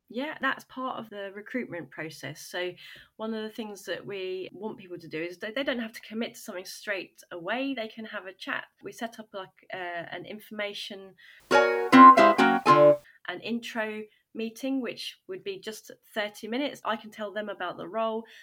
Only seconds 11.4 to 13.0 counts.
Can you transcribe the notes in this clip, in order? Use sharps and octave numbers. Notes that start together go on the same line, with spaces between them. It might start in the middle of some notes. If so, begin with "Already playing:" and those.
F#4 A#4 C#5 G#5
C4 C#4 F4 B4
G#3 E4 G4 C5 E5 F5
F#3 A#3 C#4 F#4 G5
D3 F4 A4 G#5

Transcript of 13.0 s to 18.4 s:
an intro meeting, which would be just 30 minutes. I can tell them about the role.